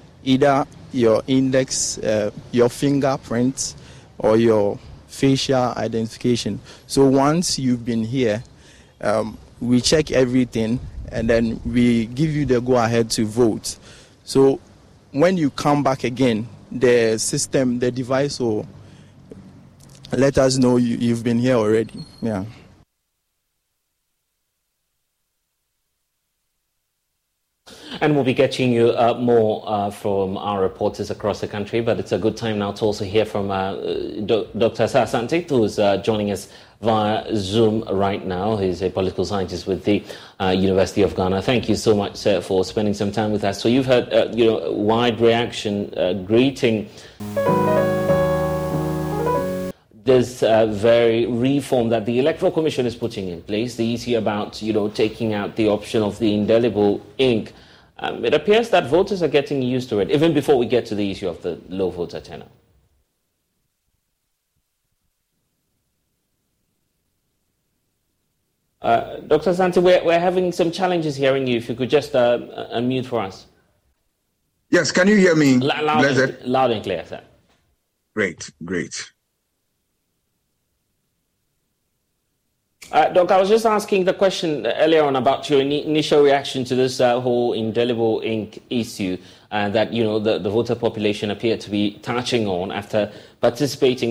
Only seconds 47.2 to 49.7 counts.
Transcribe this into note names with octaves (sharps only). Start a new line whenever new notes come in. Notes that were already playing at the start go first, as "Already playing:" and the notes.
Already playing: G#2
C#5
G#2 D#3 F#3 B4
D#5
C#5
D#2 D#3 F#3 C#5
D#2 D#3 F#3
G#4
A#4
B4
F#2 C#3 F#3 C#5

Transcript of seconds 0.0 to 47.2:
either your index, uh, your fingerprint, or your facial identification. So once you've been here, um, we check everything and then we give you the go ahead to vote. So when you come back again, the system, the device will let us know you, you've been here already. Yeah. And we'll be getting you uh, more uh, from our reporters across the country. But it's a good time now to also hear from uh, Dr. Asante, who's uh, joining us via Zoom right now. He's a political scientist with the uh, University of Ghana. Thank you so much, sir, for spending some time with us. So you've heard, uh, you know, wide reaction greeting